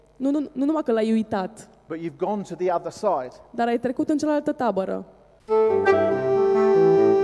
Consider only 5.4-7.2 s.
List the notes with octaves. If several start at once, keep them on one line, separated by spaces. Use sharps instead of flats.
A3 A4
G2 G4
G4
G2 E4
C3 G4
A3
A3
E3
A2